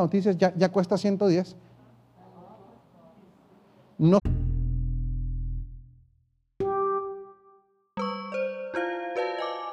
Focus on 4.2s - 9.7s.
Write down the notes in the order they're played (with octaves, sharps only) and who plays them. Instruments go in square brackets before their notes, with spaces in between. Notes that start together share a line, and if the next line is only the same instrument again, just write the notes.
[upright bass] E1 B2
[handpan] G4
[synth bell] G3 B4 C#6
C5 D5
E4 F4 C5 F5
F#4 B4 D5 F5 A5
D#5 G#5 D6